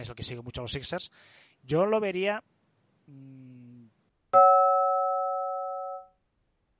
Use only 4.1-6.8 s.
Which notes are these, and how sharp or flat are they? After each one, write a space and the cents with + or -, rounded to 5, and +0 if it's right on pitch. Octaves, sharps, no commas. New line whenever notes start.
C#5 +0 F#5 +20 E6 -20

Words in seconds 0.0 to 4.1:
es el que sigue mucho a los Sixers, yo lo vería mm,